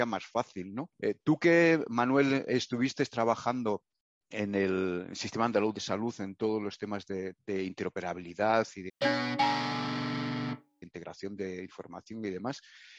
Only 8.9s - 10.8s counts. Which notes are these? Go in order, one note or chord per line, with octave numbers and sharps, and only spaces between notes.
B2 D4 G4 C#5
B2 D3 G#5 A#5